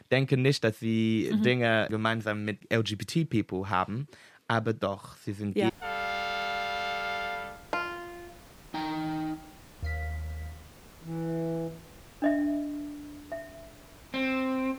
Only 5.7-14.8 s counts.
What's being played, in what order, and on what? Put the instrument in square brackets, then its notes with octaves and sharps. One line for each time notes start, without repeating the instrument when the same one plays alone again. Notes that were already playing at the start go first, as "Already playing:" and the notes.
[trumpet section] G3 A4 F5
[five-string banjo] F4
[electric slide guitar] D#4 G5 A#5
[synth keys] D#2 F5 B6
[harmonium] E3
[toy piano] D4 D#5 E5
E5
[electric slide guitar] C4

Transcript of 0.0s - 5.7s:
denken nicht, dass sie mhm. Dinge gemeinsam mit LGBT People haben, aber doch, sie sind ja.